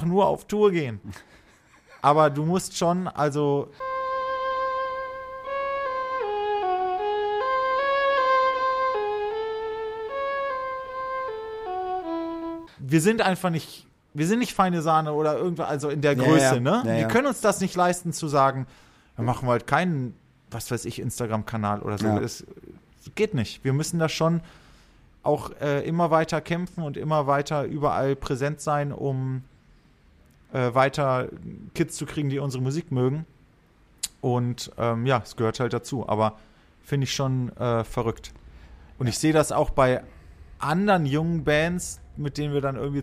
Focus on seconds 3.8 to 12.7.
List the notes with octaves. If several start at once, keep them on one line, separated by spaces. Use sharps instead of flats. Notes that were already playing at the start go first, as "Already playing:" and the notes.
Already playing: C5
C#5
C5
G#4
F#4
G#4
C5
C#5
C5
C5
G#4
A4
C#5
C5
C5
A4
F#4
E4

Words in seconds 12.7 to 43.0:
wir sind einfach nicht, wir sind nicht feine Sahne oder irgendwas, also in der Ja, Größe, ja. ne? Ja, wir können uns das nicht leisten zu sagen, wir machen halt keinen, was weiß ich, Instagram-Kanal oder so. Das geht nicht. Wir müssen da schon auch äh, immer weiter kämpfen und immer weiter überall präsent sein, um äh, weiter Kids zu kriegen, die unsere Musik mögen. Und ähm, ja, es gehört halt dazu. Aber finde ich schon äh, verrückt. Und ich sehe das auch bei anderen jungen Bands, mit denen wir dann irgendwie